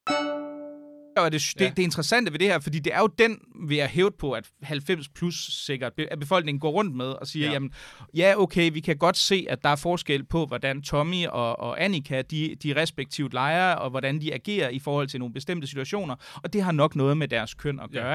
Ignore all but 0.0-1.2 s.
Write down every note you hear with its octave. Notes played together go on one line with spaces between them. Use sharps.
D4 F#5 E6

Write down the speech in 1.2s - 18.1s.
jeg jo er det, det, Ja. det interessante ved det her, fordi det er jo den, vil jeg hæve på, at 90 plus sikkert, at befolkningen går rundt med og siger, Ja. ja. jamen, ja, okay, vi kan godt se, at der er forskel på, hvordan Tommy og, og Annika, de, de respektivt leger, og hvordan de agerer i forhold til nogle bestemte situationer, og det har nok noget med deres køn at gøre, Ja.